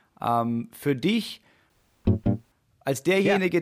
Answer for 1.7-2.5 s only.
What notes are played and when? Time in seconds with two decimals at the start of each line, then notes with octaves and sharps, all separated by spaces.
2.07 F#2 A2
2.26 G2 A#2